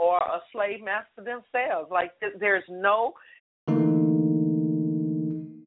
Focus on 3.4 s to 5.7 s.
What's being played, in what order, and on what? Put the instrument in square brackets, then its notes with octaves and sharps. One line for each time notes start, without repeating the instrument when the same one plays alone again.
[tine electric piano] D3 E3 A3 A#3 D#4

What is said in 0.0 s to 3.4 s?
or a slave master themselves. Like th- there's no